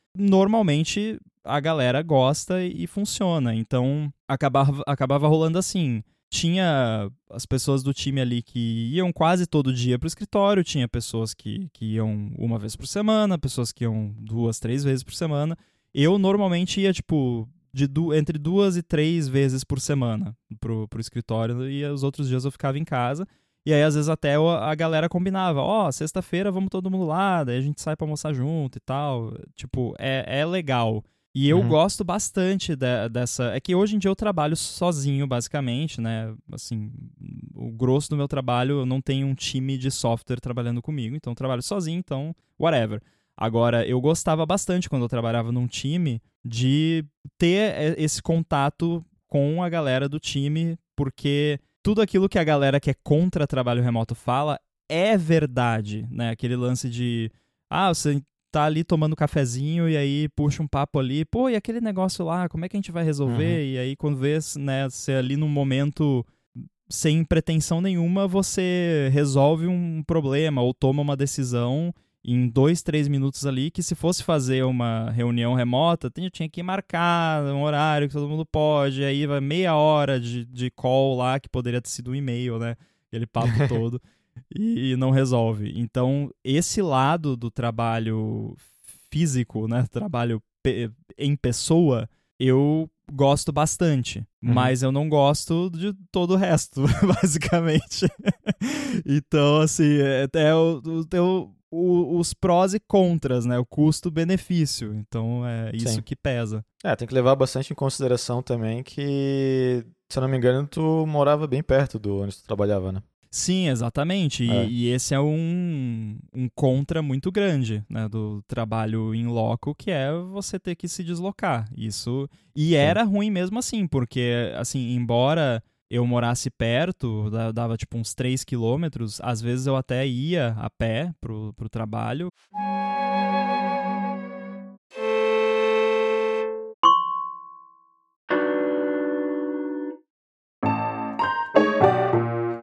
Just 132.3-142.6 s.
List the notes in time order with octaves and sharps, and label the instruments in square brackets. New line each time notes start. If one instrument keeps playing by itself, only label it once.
[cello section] G3 B3 C#5 [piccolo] G#5
[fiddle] A3 C5
[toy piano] C6 C#6
[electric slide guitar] D4 D#4 F#4 B4
[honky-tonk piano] A1 A5
A#5 C6 G6
G#3 A3 D#4 C#5
B1 F#4 G4 D5
A#2